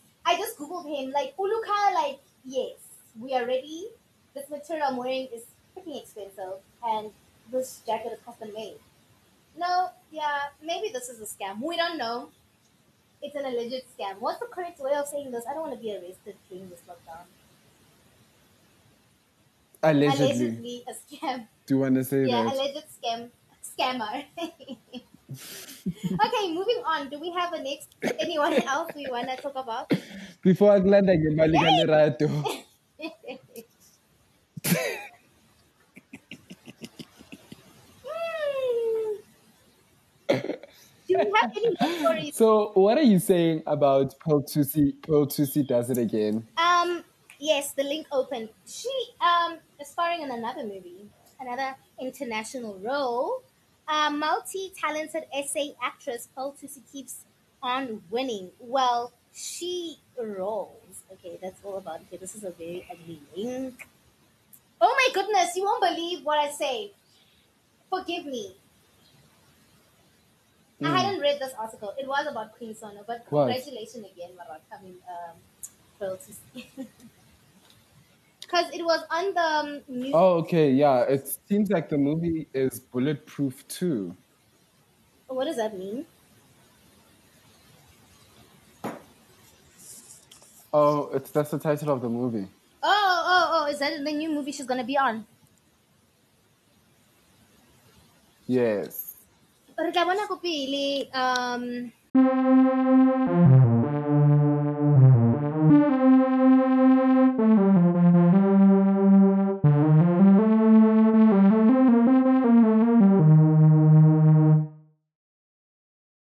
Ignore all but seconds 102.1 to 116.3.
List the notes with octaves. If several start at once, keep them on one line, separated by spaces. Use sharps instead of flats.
C4
F3
C3
A#2
D3
C3
A#2
D3
D#3
D4
C4
A3
G3
F3
F3
F3
G3
D3
D#3
F3
G3
A3
A3
G3
A3
C4
A#3
C4
C4
A#3
A3
A#3
G3
D#3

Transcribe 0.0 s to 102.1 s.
I just googled him. Like, Uluka, like, yes, we are ready. This material I'm wearing is freaking expensive, and this jacket is custom made. No, yeah, maybe this is a scam. We don't know. It's an alleged scam. What's the correct way of saying this? I don't want to be arrested during this lockdown. Allegedly. Allegedly a scam. Do you want to say Yeah, that? alleged scam scammer. okay, moving on. Do we have a next anyone else we want to talk about? Before I glad I get Malika Lerato. Hmm. Do we have any more stories? So, what are you saying about Pearl Thusi? Pearl Thusi does it again. Um, yes, the link opened. She um is starring in another movie, another international role. Uh, multi-talented essay actress Pearl Thusi keeps on winning. Well, she rolls. Okay, that's all about it. Okay, this is a very ugly link. Oh my goodness, you won't believe what I say. Forgive me. I Mm. hadn't read this article. It was about Queen Sono, but What? congratulations again, Marat. I mean, um, Pearl Thusi. Because it was on the um, news. Oh, okay, yeah. It seems like the movie is bulletproof too. What does that mean? Oh, it's that's the title of the movie. Oh, oh, oh! Is that the new movie she's gonna be on? Yes. Re tla bona ko pele, um,